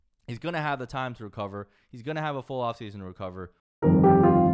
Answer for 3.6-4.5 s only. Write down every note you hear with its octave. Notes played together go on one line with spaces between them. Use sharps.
G1 F2 D#3 A#4
G4
F4